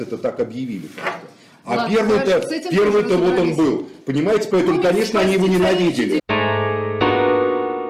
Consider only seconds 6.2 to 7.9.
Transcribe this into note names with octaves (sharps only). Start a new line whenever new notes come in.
G#2 G#3 A3 D5 G#5 A#5
A#3 B3 D4 D#4 F4 F#4